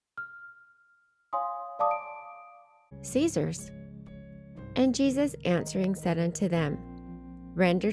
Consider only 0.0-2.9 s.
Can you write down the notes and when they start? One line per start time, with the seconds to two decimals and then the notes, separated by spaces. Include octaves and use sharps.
0.18 F6
1.33 C#5 F5 G#5 C6 D#6
1.79 D5 F5 A5 D6 D#6
1.91 D7